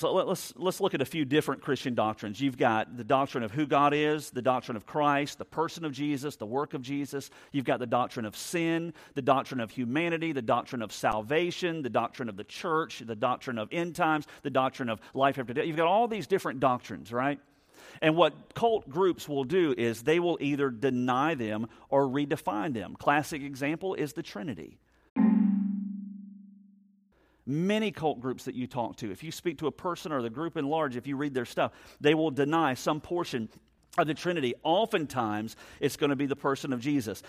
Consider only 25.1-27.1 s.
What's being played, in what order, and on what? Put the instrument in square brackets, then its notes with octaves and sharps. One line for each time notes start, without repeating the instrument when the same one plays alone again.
[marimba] G3 A3 C4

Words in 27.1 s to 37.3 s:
many cult groups that you talk to, if you speak to a person or the group in large, if you read their stuff, they will deny some portion of the Trinity. Oftentimes, it's going to be the person of Jesus.